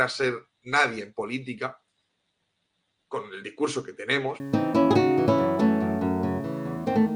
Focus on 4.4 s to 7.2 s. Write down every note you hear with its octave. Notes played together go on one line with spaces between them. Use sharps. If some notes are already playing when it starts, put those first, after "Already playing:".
Already playing: C#3
E3 C4 D#4
D#2 C#4 E4
G#4
C#3 D#4 F#4
E3
C#4 E4
F#2
E3 A3 C#4
F#2
F#2
C#3
E3
E2
D#3 C4
A3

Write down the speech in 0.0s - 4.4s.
a ser nadie en política con el discurso que tenemos,